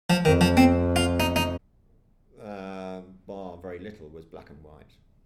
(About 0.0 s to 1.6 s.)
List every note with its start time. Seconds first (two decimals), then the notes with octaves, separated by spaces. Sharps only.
0.10 F3
0.25 F2 D#3
0.41 F3
0.57 C4
0.96 F4
1.20 D#4
1.36 D#4